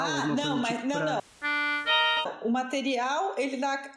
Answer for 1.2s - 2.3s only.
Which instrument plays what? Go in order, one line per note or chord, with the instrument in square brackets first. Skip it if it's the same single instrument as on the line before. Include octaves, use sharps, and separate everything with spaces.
[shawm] D4
[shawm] A#4 [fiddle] D#5 A#5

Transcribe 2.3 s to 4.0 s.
não. O material, ele dá.